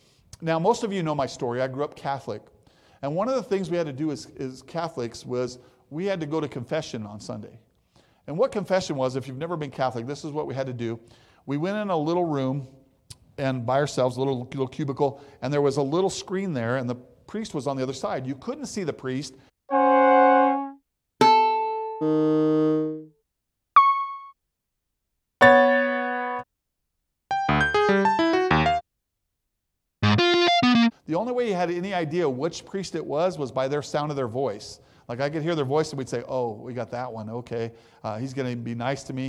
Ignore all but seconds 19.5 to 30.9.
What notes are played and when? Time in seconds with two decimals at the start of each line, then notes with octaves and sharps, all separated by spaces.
19.72 C#4 C5 F#5
21.21 A4
22.01 D#3
23.76 C#6
25.41 B3 C#5 A6
27.31 G5
27.49 D2
27.61 G6
27.74 G#4
27.89 G3
28.05 A5
28.19 E4
28.33 F#4
28.51 D#2
28.66 F5
30.03 G#2
30.19 F4
30.34 F4
30.48 F5
30.63 B3
30.75 A#3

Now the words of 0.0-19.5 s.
Now, most of you know my story. I grew up Catholic. And one of the things we had to do as, as Catholics was we had to go to confession on Sunday. And what confession was, if you've never been Catholic, this is what we had to do. We went in a little room and by ourselves, a little, little cubicle, and there was a little screen there, and the priest was on the other side. You couldn't see the priest.